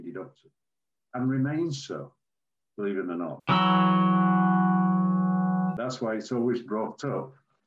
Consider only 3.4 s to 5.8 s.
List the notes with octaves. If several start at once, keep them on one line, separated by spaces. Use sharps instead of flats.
E3 F#3 A#5 E6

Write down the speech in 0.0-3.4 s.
deducted, and remains so, believe it or not.